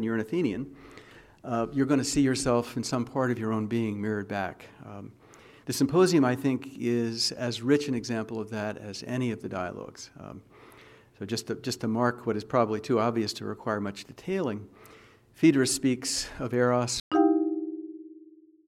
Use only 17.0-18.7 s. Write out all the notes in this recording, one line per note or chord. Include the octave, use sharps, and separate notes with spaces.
D#4 E4 G4 F5 G5